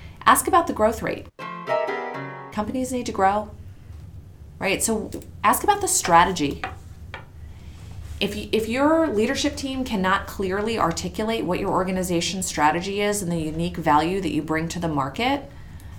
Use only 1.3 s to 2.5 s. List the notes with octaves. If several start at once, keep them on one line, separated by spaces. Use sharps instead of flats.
F3 A3 C5
G4 A4 A#4 D#5 E5 G#5
B3 D4 G4 G#4 A#4
C#3 F#3